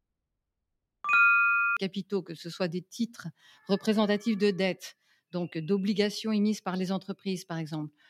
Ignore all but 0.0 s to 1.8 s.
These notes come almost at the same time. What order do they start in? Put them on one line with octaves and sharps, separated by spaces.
D6 D#7 F6